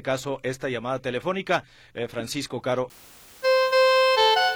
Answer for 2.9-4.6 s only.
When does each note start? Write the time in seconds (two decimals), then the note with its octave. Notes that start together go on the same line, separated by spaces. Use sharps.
3.44 C5
3.72 C5
4.17 A4
4.36 F#5